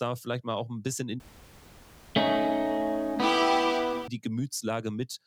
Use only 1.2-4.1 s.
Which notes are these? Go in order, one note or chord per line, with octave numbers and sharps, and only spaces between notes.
A3 C#4 D#4
B3 E4 G4